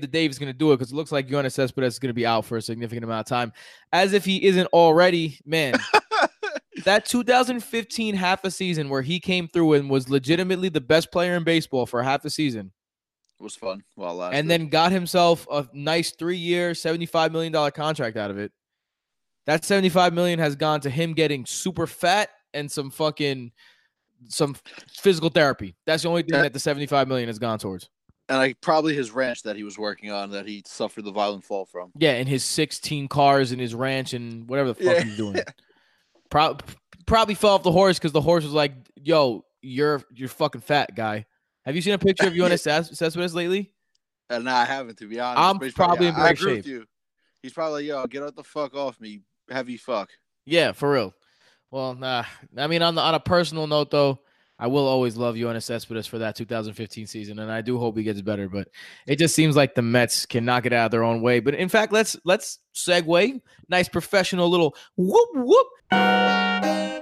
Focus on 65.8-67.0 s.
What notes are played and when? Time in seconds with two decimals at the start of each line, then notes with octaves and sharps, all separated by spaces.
65.92 G#2 B2 G3 F4 A#4 F#5
66.27 C#4
66.62 C4 D#4